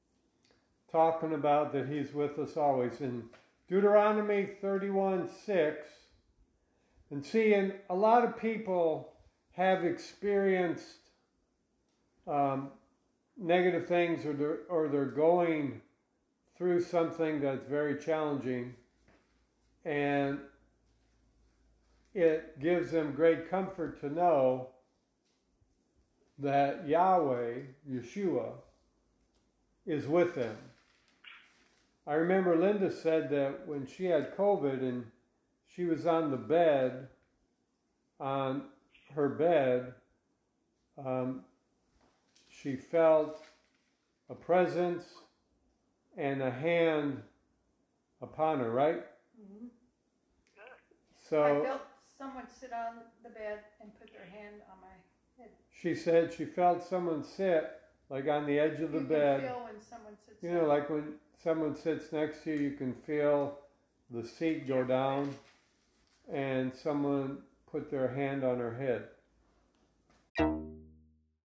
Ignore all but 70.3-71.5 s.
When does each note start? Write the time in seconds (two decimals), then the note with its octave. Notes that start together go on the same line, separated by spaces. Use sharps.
70.35 D#2 E5 A#5 A#6 D7